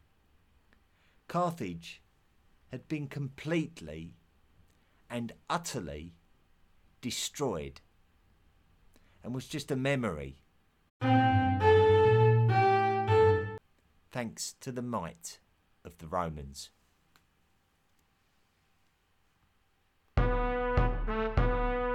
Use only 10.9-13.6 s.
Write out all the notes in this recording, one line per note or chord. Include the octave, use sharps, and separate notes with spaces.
A#2 C4
A2
G2
G2
F#2 A4
G2
G2
A#2
A2 G4
G2 A4
G2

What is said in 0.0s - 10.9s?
Carthage had been completely and utterly destroyed and was just a memory